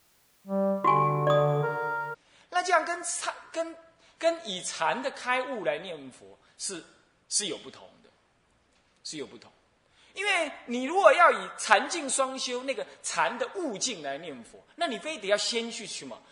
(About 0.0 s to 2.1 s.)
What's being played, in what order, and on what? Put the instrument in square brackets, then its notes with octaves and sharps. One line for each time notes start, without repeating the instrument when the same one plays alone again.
[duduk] G3
[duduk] D3 [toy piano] F#4 G4 G#5
[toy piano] D5 D#6
[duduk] A#4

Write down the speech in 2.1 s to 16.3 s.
那这样跟禅跟跟以禅的开悟来念佛是是有不同的，是有不同。因为你如果要以禅境双修那个禅的悟境来念佛，那你非得要先去什么？